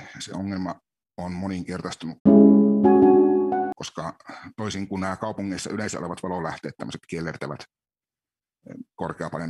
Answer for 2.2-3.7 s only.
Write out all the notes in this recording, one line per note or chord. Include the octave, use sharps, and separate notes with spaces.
G#3 C#4 E4 G4
C#4 F#4 G#5
D4 F#4 G#5
F#5